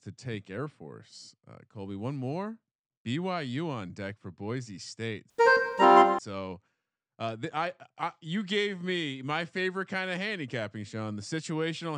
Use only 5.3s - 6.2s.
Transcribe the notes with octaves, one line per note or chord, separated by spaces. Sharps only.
A#4
C5
G3 C4 F4 A#5
C6